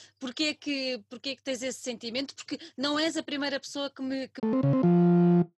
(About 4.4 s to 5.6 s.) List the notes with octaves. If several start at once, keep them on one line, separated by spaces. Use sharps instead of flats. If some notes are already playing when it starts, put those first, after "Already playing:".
A3
C4
C#3
C4
F3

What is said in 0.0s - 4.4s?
Porquê é que, porquê é que tens esse sentimento? Porque não és a primeira pessoa que me, que